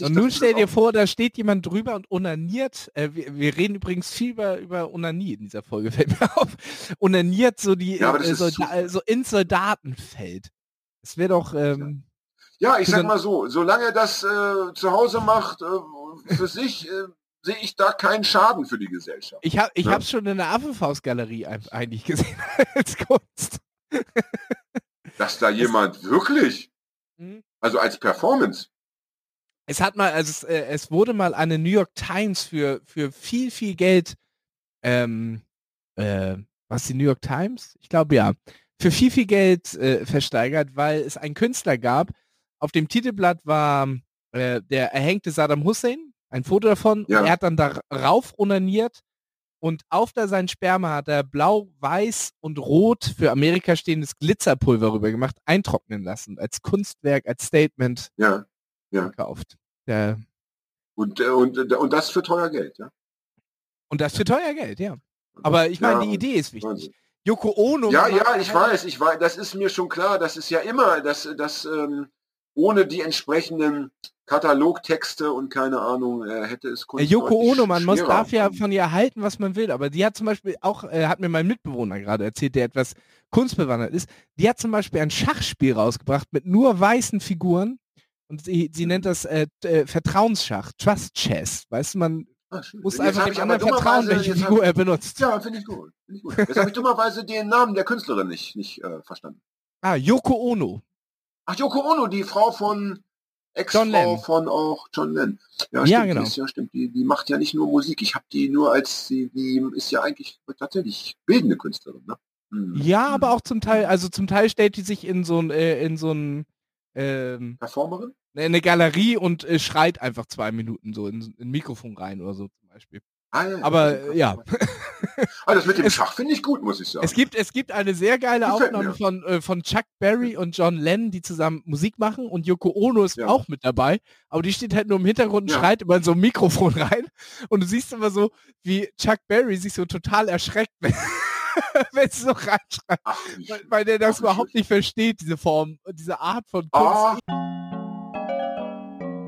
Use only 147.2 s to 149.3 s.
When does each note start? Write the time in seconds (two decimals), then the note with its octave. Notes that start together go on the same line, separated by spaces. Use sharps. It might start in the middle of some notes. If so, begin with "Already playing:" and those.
147.28 F3 C4 F5 G#5
147.72 F3 G#3 C4
148.14 G3 A#3 C#4 D#5 G5
148.29 C#5 F5
148.39 G5
148.42 C#5 F5
148.57 G3 A#3 C#4 D#5 G5
149.00 F3 C4 A#4 C#5